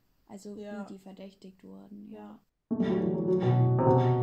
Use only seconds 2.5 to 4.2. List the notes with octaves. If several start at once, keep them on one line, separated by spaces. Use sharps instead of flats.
A3
G3
F#3
E3
F#3
F#3
B2
A2
C3
B2